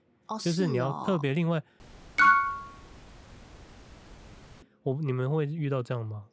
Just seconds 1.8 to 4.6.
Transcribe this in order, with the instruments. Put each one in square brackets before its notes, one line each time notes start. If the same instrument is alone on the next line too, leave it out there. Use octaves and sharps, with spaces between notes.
[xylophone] C#6 F6 F#6 C#7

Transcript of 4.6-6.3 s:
我你们会遇到这样吗？